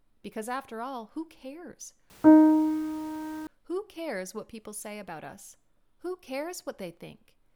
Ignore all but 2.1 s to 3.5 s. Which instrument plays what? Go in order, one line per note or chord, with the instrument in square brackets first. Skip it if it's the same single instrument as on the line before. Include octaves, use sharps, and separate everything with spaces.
[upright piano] D#4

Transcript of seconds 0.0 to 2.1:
Because after all, who cares?